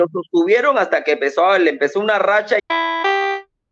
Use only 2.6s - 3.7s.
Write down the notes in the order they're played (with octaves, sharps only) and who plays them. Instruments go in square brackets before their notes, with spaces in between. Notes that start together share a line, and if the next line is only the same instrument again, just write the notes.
[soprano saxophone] E4
G4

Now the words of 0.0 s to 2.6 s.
lo sostuvieron hasta que empezó, le empezó una racha